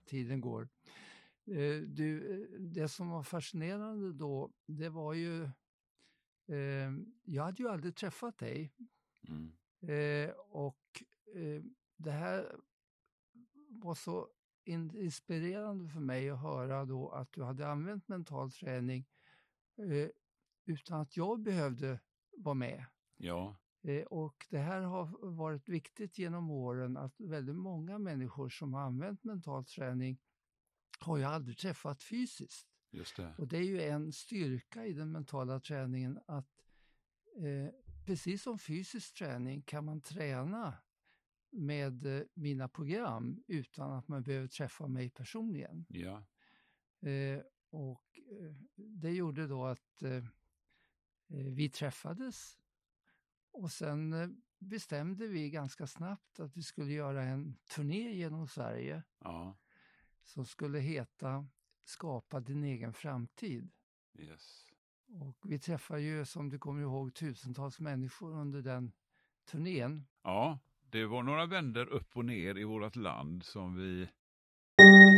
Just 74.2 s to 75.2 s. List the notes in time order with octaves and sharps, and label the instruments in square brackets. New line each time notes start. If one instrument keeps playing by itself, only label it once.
[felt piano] G3 [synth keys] A#6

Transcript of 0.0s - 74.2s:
tiden går. Eh, Du, eh, det som var fascinerande då, det var ju, eh, jag hade ju aldrig träffat dig mm. Eh, och eh, det här var så in- inspirerande för mig att höra då att du hade använt mental träning eh, utan att jag behövde vara med. ja, och det här har varit viktigt genom åren att väldigt många människor som har använt mental träning har jag aldrig träffat fysiskt. det. Och det är ju en styrka i den mentala träningen att eh, precis som fysisk träning kan man träna med eh, mina program utan att man behöver träffa mig personligen. Ja, Eh, och eh, det gjorde då att eh, eh, vi träffades och sen eh, bestämde vi ganska snabbt att vi skulle göra en turné genom Sverige ja, som skulle heta Skapa din egen framtid. yes. Och vi träffar ju, som du kommer ihåg, tusentals människor under den turnén. Ja, det var några vänder upp och ner i vårt land som vi